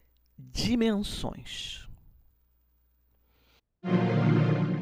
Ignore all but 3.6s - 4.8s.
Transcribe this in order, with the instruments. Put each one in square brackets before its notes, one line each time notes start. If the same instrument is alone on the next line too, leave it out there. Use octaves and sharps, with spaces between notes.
[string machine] A#2 D3 D#3 F3 F#3 F4